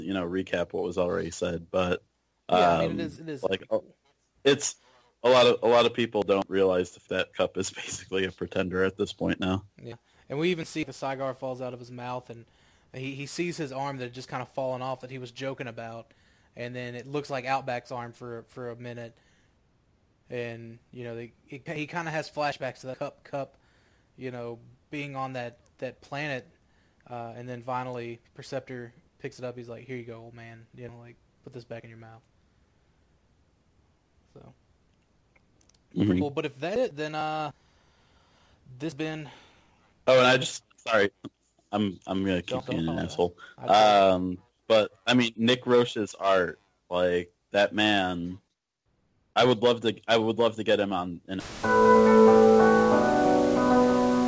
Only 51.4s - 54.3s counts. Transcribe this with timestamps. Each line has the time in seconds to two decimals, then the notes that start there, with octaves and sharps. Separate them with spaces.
51.63 A2 B4
51.84 B4
51.95 A2
52.06 A4
52.27 A2 G4
52.59 E3 F#4
52.91 B2 D4
53.24 F#3
53.56 B2 B3
53.70 B3
53.88 F#3